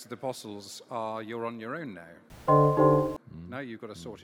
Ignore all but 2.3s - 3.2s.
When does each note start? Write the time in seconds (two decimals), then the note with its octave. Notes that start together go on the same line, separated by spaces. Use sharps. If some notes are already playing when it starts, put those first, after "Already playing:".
2.48 D3 C5 D#5 G5 C6
2.77 D3 D#4 G4 C5 G5 C6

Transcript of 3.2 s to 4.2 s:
Mm. Now you've got to sort